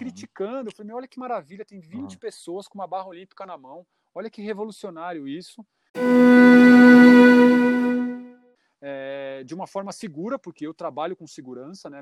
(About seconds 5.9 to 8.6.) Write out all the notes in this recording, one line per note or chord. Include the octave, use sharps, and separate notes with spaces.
B3 B4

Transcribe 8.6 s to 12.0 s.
É, de uma forma segura, porque eu trabalho com segurança, né?